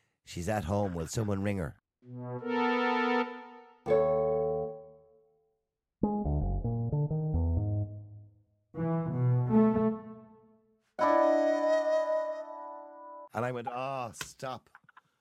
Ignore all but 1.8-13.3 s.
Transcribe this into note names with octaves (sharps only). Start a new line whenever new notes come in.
B2
B3 A4 A#4
D#2 A4 C#5
G#3
D2
F#1
A#2
D3
D#3
E2
G#2
E3
B2
A3
D4 E4 D#5 F#5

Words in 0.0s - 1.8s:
She's at home. Will someone ring her?